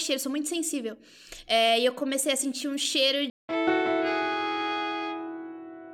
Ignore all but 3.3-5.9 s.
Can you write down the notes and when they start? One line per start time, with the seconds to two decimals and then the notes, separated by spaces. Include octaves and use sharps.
3.49 E4 A4
3.67 F#4
3.86 E4
4.04 G#4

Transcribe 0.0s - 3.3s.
cheiro, sou muito sensível. É, e eu comecei a sentir um cheiro